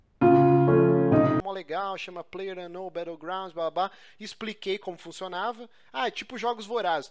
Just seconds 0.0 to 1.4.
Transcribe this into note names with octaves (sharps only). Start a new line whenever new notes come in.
C#3 F4
F3 A3 C#4
C3 D#4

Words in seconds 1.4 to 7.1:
mó legal, chama Player Unknown Battlegrounds, blá, blá, blá. Expliquei como funcionava. Ah, é tipo jogos vorazes.